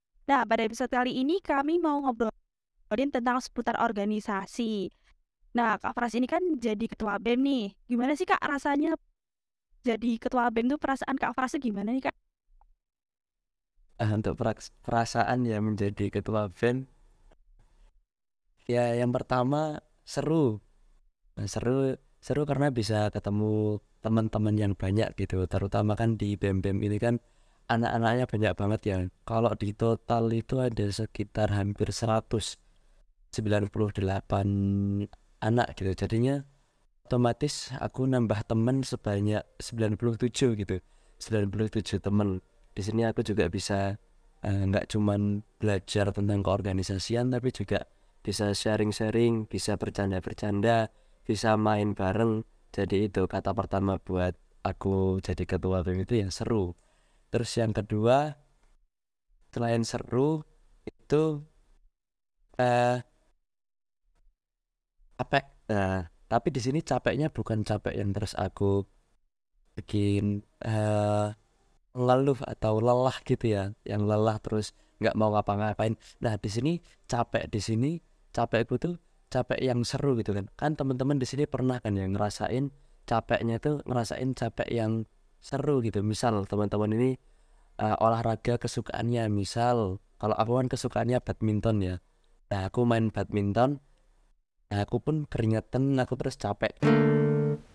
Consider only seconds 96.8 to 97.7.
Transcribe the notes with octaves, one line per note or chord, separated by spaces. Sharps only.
D3 A3 A#3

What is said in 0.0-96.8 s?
Nah, pada episode kali ini kami mau ngobrolin tentang seputar organisasi. Nah, Kak Faras ini kan jadi ketua BEM nih. Gimana sih Kak rasanya jadi ketua BEM tuh perasaan Kak Faras gimana nih Kak? Uh, untuk perasaan ya menjadi ketua BEM ya yang pertama seru. Nah, seru seru karena bisa ketemu teman-teman yang banyak gitu. Terutama kan di BEM BEM ini kan anak-anaknya banyak banget ya. Kalau di total itu ada sekitar hampir 198 anak gitu. Jadinya otomatis aku nambah teman sebanyak 97 gitu. 97 teman. Di sini aku juga bisa eh, nggak uh, cuman belajar tentang keorganisasian tapi juga bisa sharing-sharing bisa bercanda-bercanda bisa main bareng. Jadi itu kata pertama buat aku jadi ketua BEM itu yang seru. Terus yang kedua selain seru itu eh capek. Nah tapi di sini capeknya bukan capek yang terus aku bikin uh, ngeluh atau lelah gitu ya. Yang lelah terus nggak mau ngapa-ngapain. Nah di sini capek di sini capekku tuh capek yang seru gitu kan. Kan teman-teman di sini pernah kan yang ngerasain capeknya tuh ngerasain capek yang seru gitu. Misal teman-teman ini uh, olahraga kesukaannya misal kalau aku kan kesukaannya badminton ya. Nah aku main badminton nah aku pun keringetan aku terus capek.